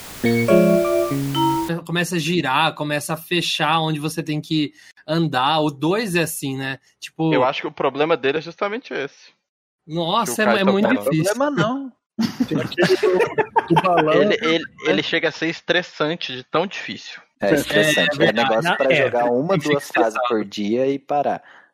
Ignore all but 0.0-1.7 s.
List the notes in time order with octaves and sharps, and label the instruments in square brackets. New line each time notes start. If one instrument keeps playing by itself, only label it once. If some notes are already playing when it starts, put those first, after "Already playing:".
[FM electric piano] A#2 A#3 C#7
[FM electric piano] F3 G#3 C#5 [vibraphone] F4 D5 E5
[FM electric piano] D6
C#3
[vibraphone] E4 A#5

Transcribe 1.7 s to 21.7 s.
começa a girar, começa a fechar onde você tem que andar. O 2 é assim, né? Tipo. Eu acho que o problema dele é justamente esse. Nossa, é, é tá muito difícil. Não problema não. ele, ele, ele chega a ser estressante de tão difícil. É estressante. É, é, é negócio para é, jogar uma, duas fases por dia e parar.